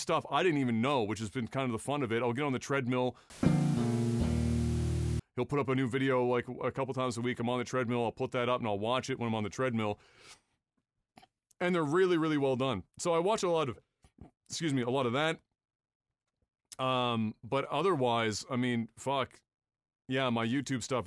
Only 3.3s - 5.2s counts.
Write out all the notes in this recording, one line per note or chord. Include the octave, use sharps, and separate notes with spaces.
D3 F3 A#3 C4
A#2 C#3 A3
D#2 A#2 G3